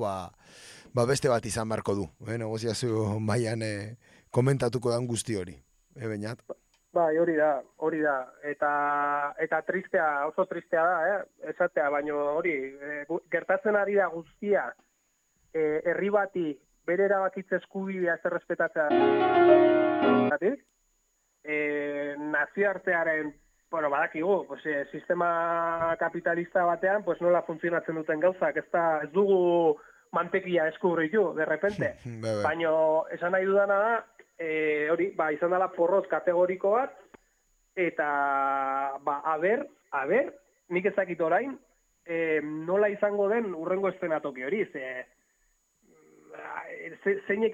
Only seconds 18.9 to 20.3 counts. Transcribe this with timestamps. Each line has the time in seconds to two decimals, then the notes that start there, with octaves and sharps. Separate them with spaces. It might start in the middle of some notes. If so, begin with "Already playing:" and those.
Already playing: B2 B3 C#4 D#4 F4 F#4
19.00 G#4
19.20 F#4
19.34 F4
19.48 D#4
20.02 B2 G#3 B3 C#4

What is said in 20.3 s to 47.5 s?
gatik, e, nazioartearen, bueno, badakigu, pues, e, sistema kapitalista batean, pues nola funtzionatzen duten gauzak, ez, da, ez dugu mantekia eskubritu, de repente. Baina, esan nahi dudana da, e, hori, ba, izan dela porroz kategoriko bat, eta, ba, aber, aber, nik ezakit orain, e, nola izango den urrengo estenatoki hori, ze, zeinek